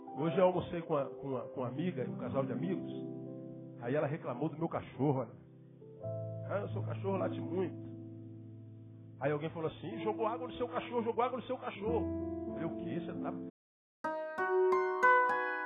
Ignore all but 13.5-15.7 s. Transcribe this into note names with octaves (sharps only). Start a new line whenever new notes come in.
D#4
F#4
C6
B4
G#5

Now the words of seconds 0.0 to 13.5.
Hoje eu almocei com, a, com, a, com uma amiga, um casal de amigos. Aí ela reclamou do meu cachorro. Né? Ah, seu cachorro late muito. Aí alguém falou assim, jogou água no seu cachorro, jogou água no seu cachorro. Eu falei, o quê? Você está